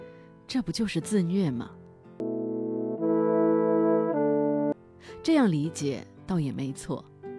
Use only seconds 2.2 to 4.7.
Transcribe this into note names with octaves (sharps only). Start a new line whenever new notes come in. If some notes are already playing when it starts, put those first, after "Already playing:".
Already playing: B2 A3 E4
E3 A3 E4 B4
D3 A3 D4 A4